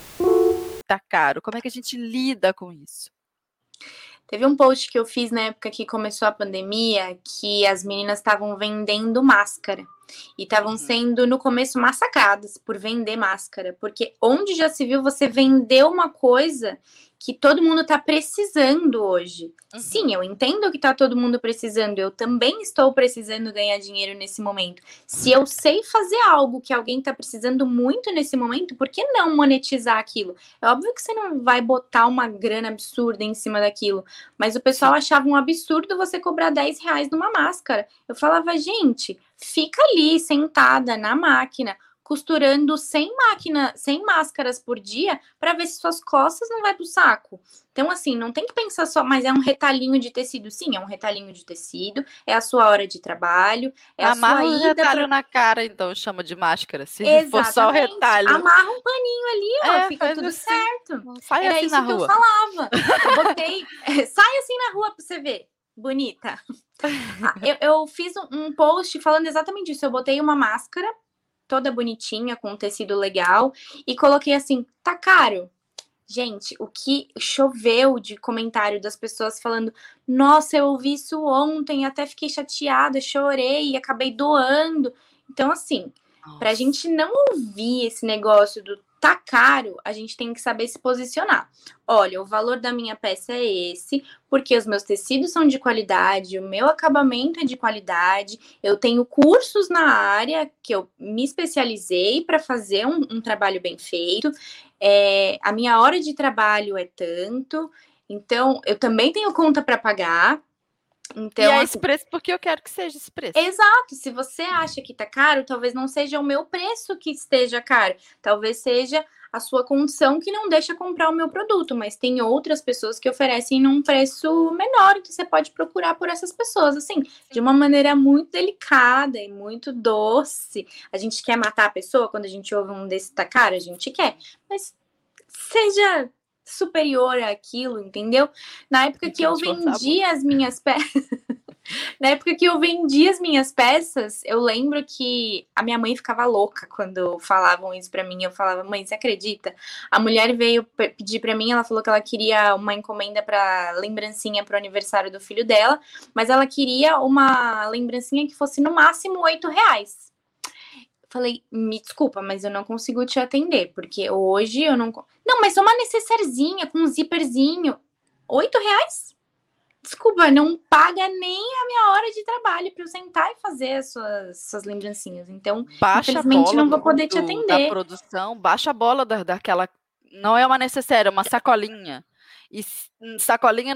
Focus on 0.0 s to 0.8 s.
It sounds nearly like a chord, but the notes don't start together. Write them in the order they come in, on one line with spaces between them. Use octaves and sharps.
F4 F#4 A4